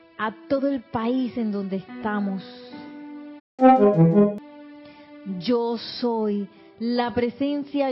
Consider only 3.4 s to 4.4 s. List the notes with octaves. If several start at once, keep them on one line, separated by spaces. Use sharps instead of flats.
C4
G#3
E3
G#3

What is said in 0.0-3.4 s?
a todo el país en donde estamos.